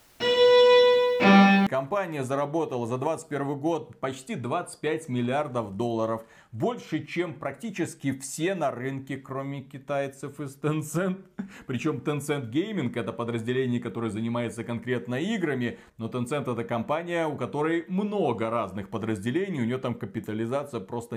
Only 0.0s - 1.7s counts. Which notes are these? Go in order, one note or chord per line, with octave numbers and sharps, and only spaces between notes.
B4
G3